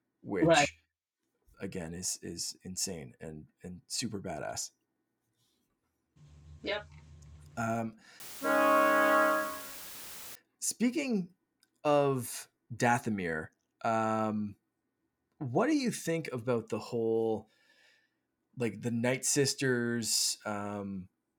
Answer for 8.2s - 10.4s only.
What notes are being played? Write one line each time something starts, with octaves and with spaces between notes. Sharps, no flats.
D#3 G#3 C#4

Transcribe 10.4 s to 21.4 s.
speaking of Dathomir, um, what do you think about the whole, like the Night Sisters, um,